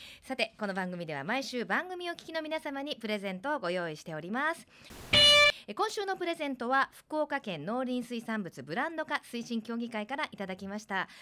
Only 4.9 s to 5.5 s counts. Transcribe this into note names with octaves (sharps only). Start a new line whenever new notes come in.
D5